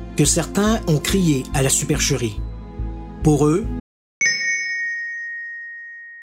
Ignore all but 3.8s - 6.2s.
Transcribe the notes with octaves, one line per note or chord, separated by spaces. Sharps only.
A#6 C#7